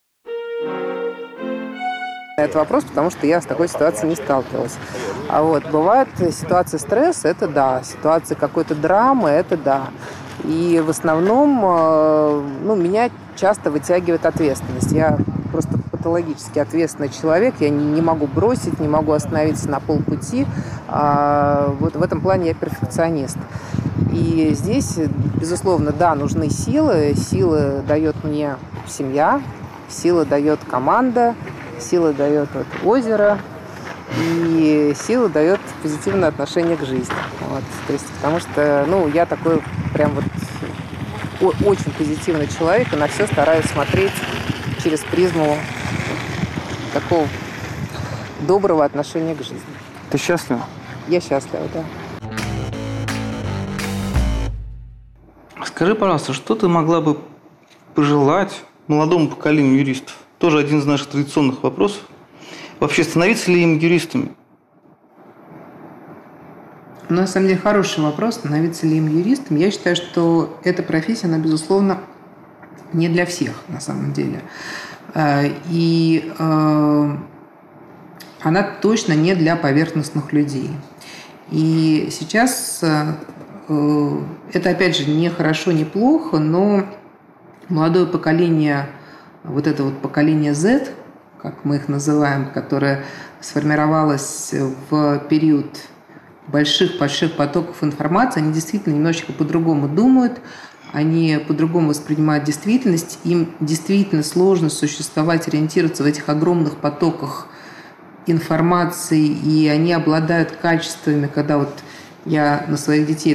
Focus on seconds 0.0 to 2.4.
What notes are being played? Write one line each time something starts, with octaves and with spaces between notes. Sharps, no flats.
A#4
D#3 F#3 C4
F3 A3 C4 C5
F#5